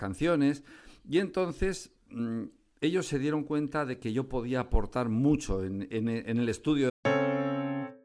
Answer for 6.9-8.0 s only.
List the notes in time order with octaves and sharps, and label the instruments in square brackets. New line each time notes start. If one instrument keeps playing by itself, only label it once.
[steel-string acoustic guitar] C#3 [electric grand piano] C4 A4 C#5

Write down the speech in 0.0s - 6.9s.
canciones y entonces mm, ellos se dieron cuenta de que yo podía aportar mucho en, el estudio